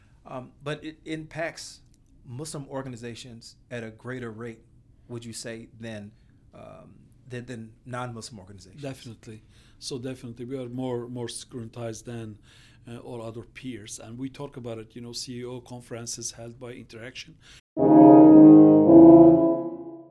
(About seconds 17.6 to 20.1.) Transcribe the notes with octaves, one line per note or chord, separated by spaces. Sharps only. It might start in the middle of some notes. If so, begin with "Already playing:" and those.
D#2 C#3 F3 D#4
G#2 D#3
E2 C#3 F3 E4